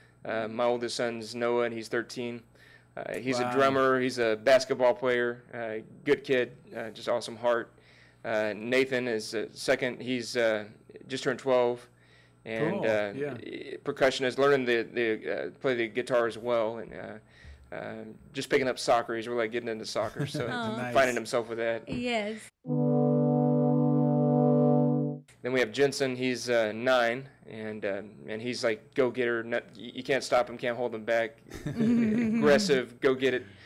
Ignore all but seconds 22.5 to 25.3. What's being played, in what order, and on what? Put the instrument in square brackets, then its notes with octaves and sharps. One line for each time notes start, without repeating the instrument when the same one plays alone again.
[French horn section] D3 B3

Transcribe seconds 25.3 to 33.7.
Then we have Jensen. He's uh, nine, and uh, and he's like go getter. You can't stop him, can't hold him back. Aggressive, go get it,